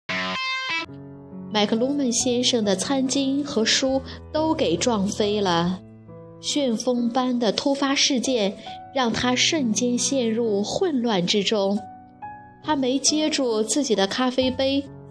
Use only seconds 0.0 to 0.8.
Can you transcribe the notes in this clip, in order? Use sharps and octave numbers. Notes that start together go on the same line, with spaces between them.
F#2
C5
E4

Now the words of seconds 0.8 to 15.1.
麦克卢门先生的餐巾和书都给撞飞了，旋风般的突发事件让他瞬间陷入混乱之中。他没接住自己的咖啡杯，